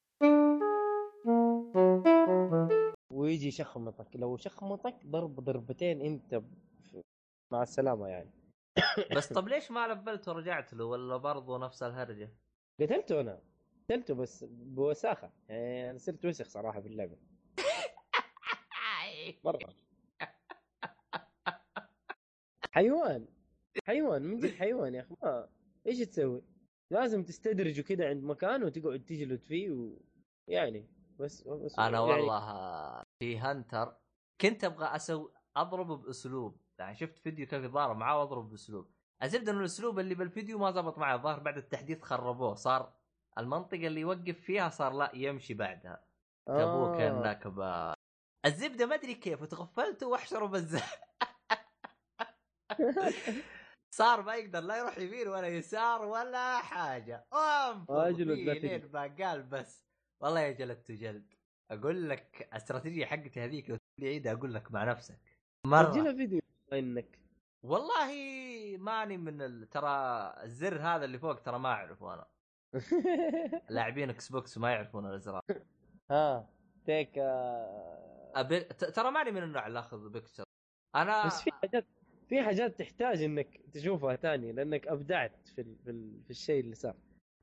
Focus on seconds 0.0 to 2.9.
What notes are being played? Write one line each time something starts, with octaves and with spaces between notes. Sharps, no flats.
D4
G#4
A#3
F#3
E4
F#3
E3
A4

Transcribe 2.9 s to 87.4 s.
ويجي يشخمطك لو شخمطك ضرب ضربتين أنت مع السلامة يعني. بس طب ليش ما لبلت ورجعت له؟ ولا برضو نفس الهرجة؟ قتلته أنا قتلته بس بوساخة. يعني أنا صرت وسخ صراحة باللعبة مرة. حيوان حيوان من جد حيوان يا أخي ما إيش تسوي؟ لازم تستدرجه كذا عند مكان وتقعد تجلد فيه و... يعني بس, بس أنا يعني والله في هنتر كنت أبغى أسوي اضربه بأسلوب يعني شفت فيديو كيف يضارب معاه وأضرب بأسلوب الزبده إنه الأسلوب اللي بالفيديو ما زبط معي الظاهر بعد التحديث خربوه صار المنطقة اللي يوقف فيها صار لا يمشي بعدها جابوه آه. كانك. الزبدة ما أدري كيف وتغفلته واحشره بالزهر صار ما يقدر لا يروح يمين ولا يسار ولا حاجة. تجلد. لين ما قال بس. والله يا جلدته جلد أقول لك الاستراتيجيه حقتي هذيك لو تقول عيدها أقول لك مع نفسك. مرة. فيديو إنك. والله ماني من ال... ترى الزر هذا اللي فوق ترى ما أعرفه أنا. لاعبين Xbox ما يعرفون الأزرار. ها تيك ترى ماني من النوع اللي أخذ picture أنا بس في حاجات في حاجات تحتاج إنك تشوفها تاني لأنك أبدعت في ال... في, ال... في الشيء اللي صار.